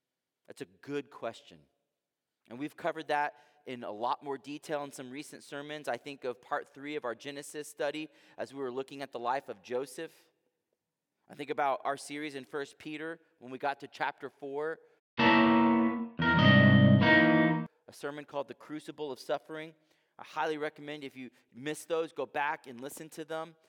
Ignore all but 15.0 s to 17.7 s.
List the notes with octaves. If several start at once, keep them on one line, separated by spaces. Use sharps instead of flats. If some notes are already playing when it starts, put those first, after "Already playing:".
A#3 B3 E4 C#5 A5 A#5
E2 A#4
C2 G#2 D4 D#5
E3 A#3 D#4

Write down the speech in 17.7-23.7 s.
a sermon called The Crucible of Suffering. I highly recommend if you miss those, go back and listen to them.